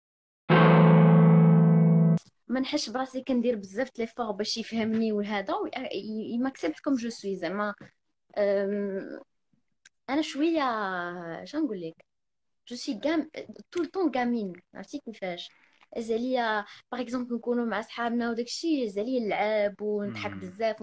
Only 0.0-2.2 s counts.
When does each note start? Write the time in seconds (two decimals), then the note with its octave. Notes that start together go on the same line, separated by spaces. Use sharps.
0.50 E3 F#3 A3 F#4 C5